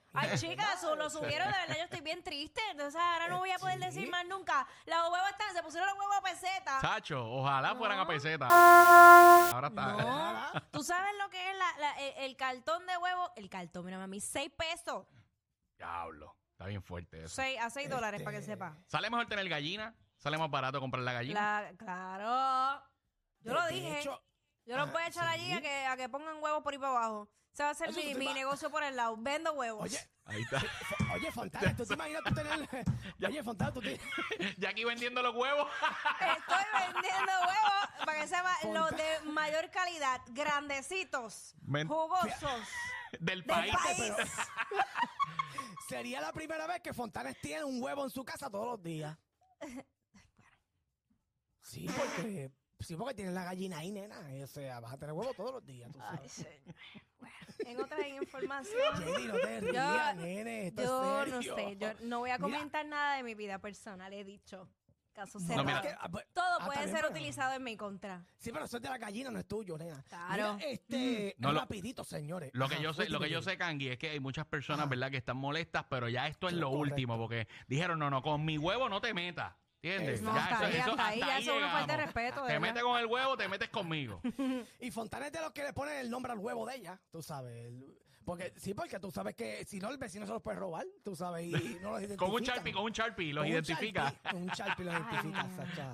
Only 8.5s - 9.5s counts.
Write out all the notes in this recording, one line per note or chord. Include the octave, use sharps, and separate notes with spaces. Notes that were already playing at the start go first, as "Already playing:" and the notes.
Already playing: F4
F4